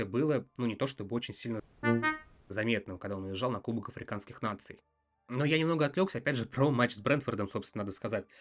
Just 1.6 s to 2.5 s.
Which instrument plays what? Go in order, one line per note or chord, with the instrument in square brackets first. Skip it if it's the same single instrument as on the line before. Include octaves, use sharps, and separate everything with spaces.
[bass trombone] A#2 [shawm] D4
[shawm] D#4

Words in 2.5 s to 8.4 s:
заметным, когда он уезжал на Кубок Африканских наций. Но я немного отвлекся, опять же, про матч с Брентфордом, собственно, надо сказать.